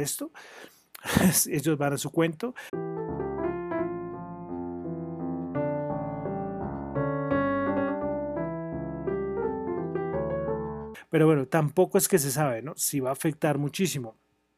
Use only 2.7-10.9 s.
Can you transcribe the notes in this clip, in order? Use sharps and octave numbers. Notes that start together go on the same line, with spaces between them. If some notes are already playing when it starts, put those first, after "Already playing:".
E3 G4
A4
C#2
G4
E4
F3 F4
E4
A1 F4
F3
F2
E3
F2
D3 D4
A1
G3
C#2
D3 C#4
G1 C#4
G3 D4
C#4
D4
C#2 D4
E3 E4
C#2
G3 G4
A#4
F2 A4
F4
E3 G4
G4
D2 C#5
C#5
A3 A4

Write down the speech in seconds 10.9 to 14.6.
pero bueno, tampoco es que se sabe, ¿no? Si va a afectar muchísimo.